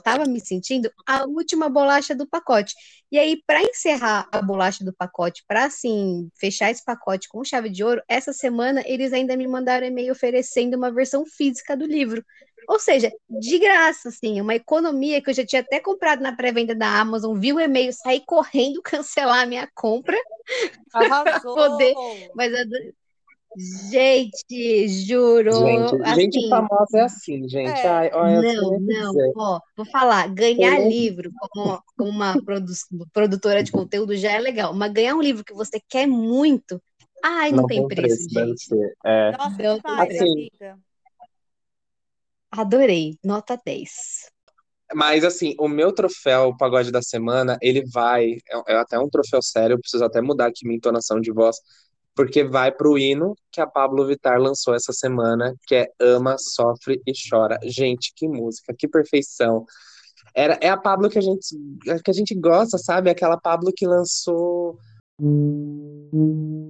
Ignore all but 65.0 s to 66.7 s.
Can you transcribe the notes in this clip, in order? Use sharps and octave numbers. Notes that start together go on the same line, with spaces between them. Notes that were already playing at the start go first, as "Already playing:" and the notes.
D3
D#3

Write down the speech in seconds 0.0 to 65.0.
Eu tava me sentindo a última bolacha do pacote. E aí, para encerrar a bolacha do pacote, para assim, fechar esse pacote com chave de ouro, essa semana eles ainda me mandaram e-mail oferecendo uma versão física do livro. Ou seja, de graça, assim, uma economia que eu já tinha até comprado na pré-venda da Amazon, vi o e-mail, saí correndo cancelar a minha compra poder. Mas a... Gente, juro. Gente, assim, gente famosa é assim, gente. É. Ai, olha, não, não, ó, vou falar, ganhar livro como, como uma produ produtora de conteúdo já é legal, mas ganhar um livro que você quer muito, ai, não, não tem preço, preço gente. É. Nossa, não, assim, amiga. Adorei, nota 10. Mas assim, o meu troféu pagode da semana, ele vai, é, é até um troféu sério, eu preciso até mudar aqui minha entonação de voz, porque vai pro hino que a Pablo Vittar lançou essa semana, que é Ama, Sofre e Chora. Gente, que música, que perfeição. Era, é a Pablo que a gente que a gente gosta, sabe? Aquela Pablo que lançou